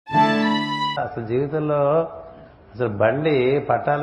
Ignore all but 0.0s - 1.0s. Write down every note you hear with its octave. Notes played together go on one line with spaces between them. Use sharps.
D3 A3 E4 A5
B5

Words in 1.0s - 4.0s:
అసలు జీవితంలో అసలు బండి పట్టాల